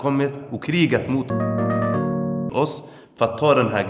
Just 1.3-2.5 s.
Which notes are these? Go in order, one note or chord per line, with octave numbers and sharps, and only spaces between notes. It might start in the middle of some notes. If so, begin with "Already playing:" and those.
Already playing: A2 F#3 A#3 C#5
D#5
A2 F#3 A#3 D5
D#5
D5
D3 F#3 A#3 C#5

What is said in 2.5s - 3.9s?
oss för att ta den här